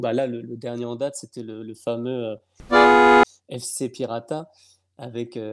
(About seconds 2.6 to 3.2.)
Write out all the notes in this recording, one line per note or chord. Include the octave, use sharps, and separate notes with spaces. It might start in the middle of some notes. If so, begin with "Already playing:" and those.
B3 F4 G#4 D5